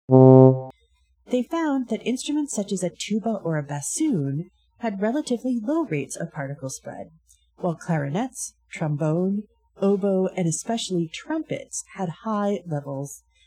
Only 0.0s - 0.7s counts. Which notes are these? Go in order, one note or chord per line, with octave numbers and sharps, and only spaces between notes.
C3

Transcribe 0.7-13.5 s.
They found that instruments such as a tuba or a bassoon had relatively low rates of particle spread, while clarinets, trombone, oboe, and especially trumpets had high levels